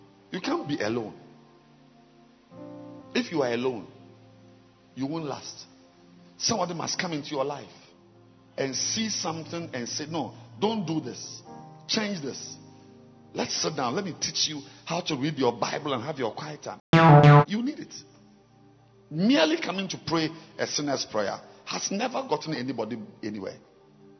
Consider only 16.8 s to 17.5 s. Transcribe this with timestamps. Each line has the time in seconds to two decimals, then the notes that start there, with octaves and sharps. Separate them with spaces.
16.93 E3
17.09 D3
17.23 D3